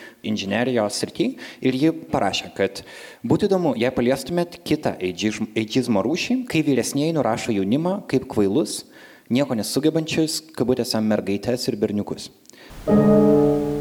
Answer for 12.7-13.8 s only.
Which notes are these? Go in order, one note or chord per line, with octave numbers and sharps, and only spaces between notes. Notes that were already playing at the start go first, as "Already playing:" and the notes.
D3 G#3 G#4 D#5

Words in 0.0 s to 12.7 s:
inžinerijos srity ir ji parašė, kad būtų įdomu, jei paliestumėt kitą eidžizmo rūšį, kai vyresnėji nurašo jaunimą kaip kvailus, nieko nesugebančius, kabutėse mergaitės ir berniukus.